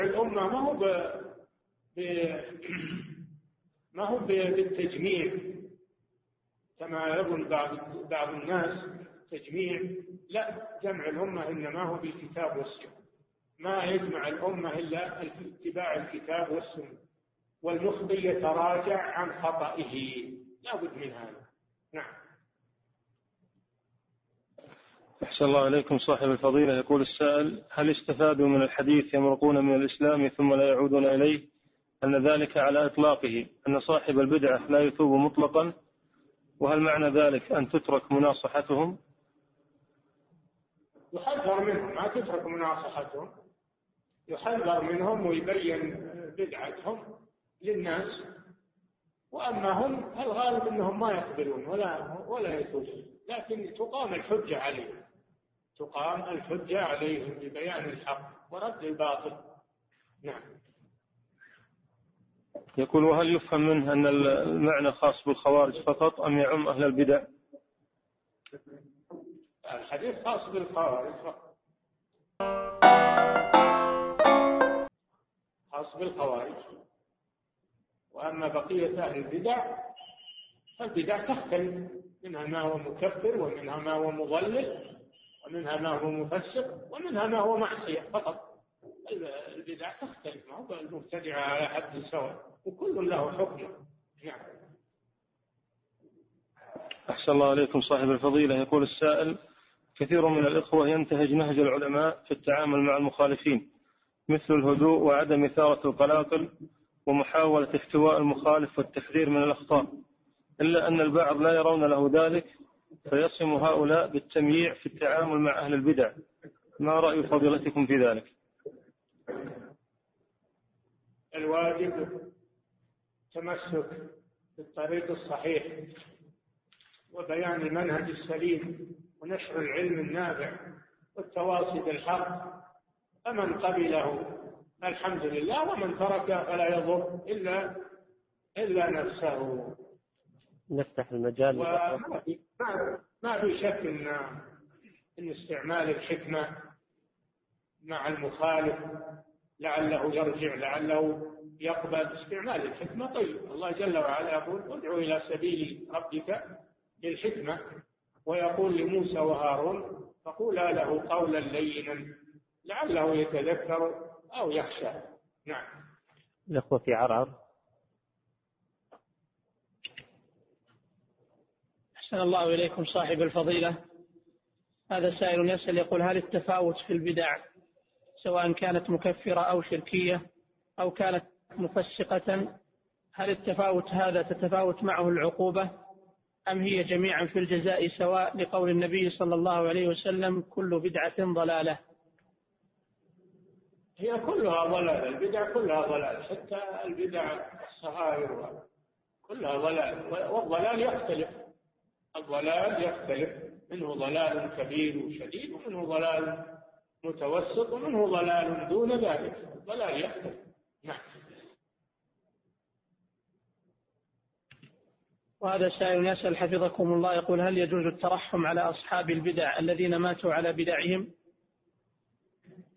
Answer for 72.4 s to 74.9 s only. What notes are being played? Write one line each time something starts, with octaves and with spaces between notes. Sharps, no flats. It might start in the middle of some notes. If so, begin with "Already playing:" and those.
Already playing: G3 A#3
E3 G3 B3 F#5
F5
F5
F3 A3 C4 E4
D#5
A3 C#4 F4 D5
C5